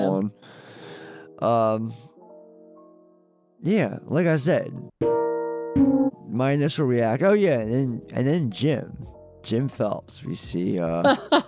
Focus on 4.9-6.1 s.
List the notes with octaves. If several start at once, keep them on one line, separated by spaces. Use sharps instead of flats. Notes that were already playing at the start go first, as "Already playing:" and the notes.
E4 A#4 D5
C4 C#4